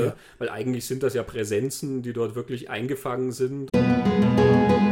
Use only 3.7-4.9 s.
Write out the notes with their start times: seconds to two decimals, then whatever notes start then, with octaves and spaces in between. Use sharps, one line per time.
3.74 B2 B3 B4
3.90 B3
4.05 G#3
4.22 B2
4.37 B2 G#3 G#4
4.53 B3
4.69 G#3 B3 B4